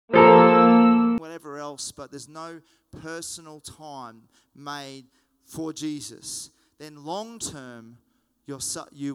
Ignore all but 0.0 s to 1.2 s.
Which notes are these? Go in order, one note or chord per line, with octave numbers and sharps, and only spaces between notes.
F3 A#3 A4 A#4 E6